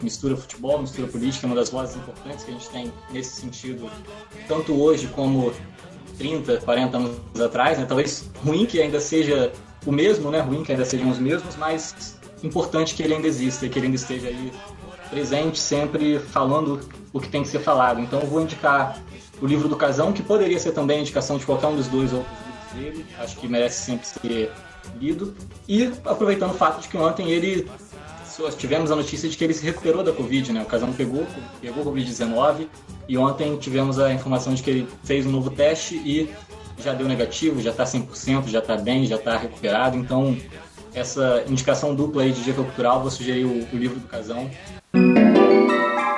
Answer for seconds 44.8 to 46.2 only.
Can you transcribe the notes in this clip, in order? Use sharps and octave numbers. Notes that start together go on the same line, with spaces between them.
F#3 B3 D#7
A3 C#4 D#4 F4
B3 F4 G4 B4 D5
C#7
D5 B5 E6 A#6
G#5 C6 D6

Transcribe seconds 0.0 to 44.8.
Mistura futebol, mistura política, é uma das vozes importantes que a gente tem nesse sentido, tanto hoje como 30, 40 anos atrás, né? Talvez ruim que ainda seja o mesmo, né? Ruim que ainda sejam os mesmos, mas importante que ele ainda exista, que ele ainda esteja aí presente, sempre falando o que tem que ser falado. Então eu vou indicar o livro do Casão, que poderia ser também a indicação de qualquer um dos dois outros livros dele. Acho que merece sempre ser lido. E aproveitando o fato de que ontem ele tivemos a notícia de que ele se recuperou da Covid, né? O Casão pegou, pegou Covid-19 e ontem tivemos a informação de que ele fez um novo teste e já deu negativo, já está 100%, já está bem, já está recuperado. Então, essa indicação dupla aí de dica cultural, vou sugerir o, o, livro do Casão.